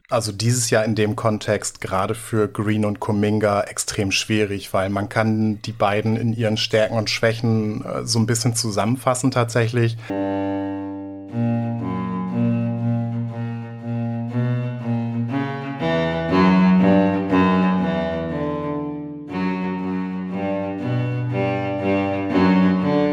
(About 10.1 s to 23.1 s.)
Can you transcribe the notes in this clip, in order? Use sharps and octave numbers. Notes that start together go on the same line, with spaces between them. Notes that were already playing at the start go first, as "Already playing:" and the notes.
Already playing: G2
A#2
F#2
A#2
A#2
A#2
A#2
B2
A#2
C#3
E2 E3
F#2 F#3
G2
F#2
E2 E3
D3
F#2 F#3
F#2 F#3
G2 G3
B2 B3
G2 G3
G2 G3
F#2 F#3
D3